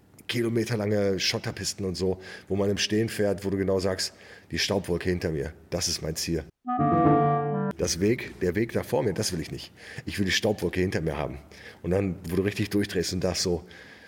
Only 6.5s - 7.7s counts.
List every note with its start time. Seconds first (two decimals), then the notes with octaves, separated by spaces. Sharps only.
6.67 B3
6.78 D3 A#3
6.92 E3
7.05 D3
7.49 G3